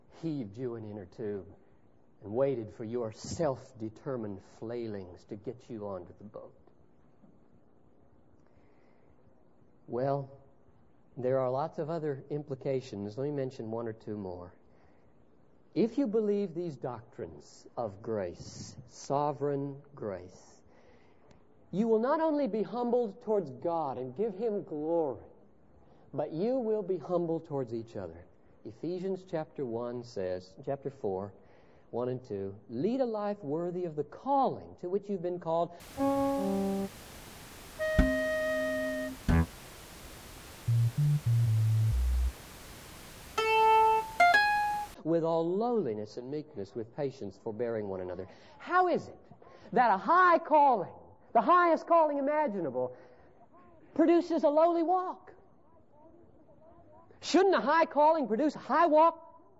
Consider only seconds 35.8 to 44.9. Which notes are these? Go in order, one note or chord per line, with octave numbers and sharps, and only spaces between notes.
C#4
G3
D#5
C4
E2
A#2
D3
A#2
A2
B1
A4
F5
G#5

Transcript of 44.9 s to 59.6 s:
with all lowliness and meekness, with patience, forbearing one another. How is it that a high calling, the highest calling imaginable, produces a lowly walk? Shouldn't a high calling produce a high walk?